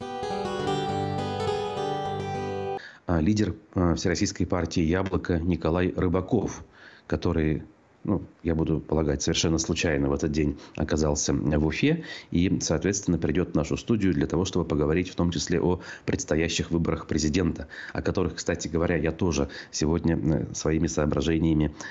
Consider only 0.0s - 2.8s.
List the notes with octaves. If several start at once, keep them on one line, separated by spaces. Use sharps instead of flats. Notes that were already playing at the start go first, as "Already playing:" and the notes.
B3 G4
G#4
G3
F#4
D3
G4
G2 G4
B3 G#4
A4
G3 G#4
D3 G4
G2
G4
B3